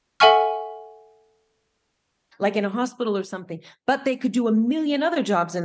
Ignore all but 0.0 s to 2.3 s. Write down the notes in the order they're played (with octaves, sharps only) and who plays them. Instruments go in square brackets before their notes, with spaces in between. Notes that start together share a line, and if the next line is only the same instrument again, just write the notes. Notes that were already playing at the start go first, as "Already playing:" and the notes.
[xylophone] A4 E5 F#5 G#5 C#6 F6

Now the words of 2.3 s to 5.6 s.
like in a hospital or something but they could do a million other jobs in